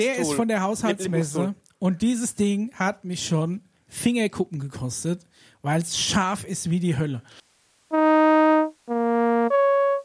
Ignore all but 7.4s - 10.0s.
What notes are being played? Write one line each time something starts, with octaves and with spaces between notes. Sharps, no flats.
D#4
A#3
C#5